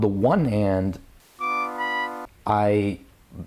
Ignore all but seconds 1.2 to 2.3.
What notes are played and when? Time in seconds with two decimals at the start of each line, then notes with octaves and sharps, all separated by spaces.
1.39 B3 D4 F4 D6
1.77 B5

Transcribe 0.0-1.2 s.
the one hand,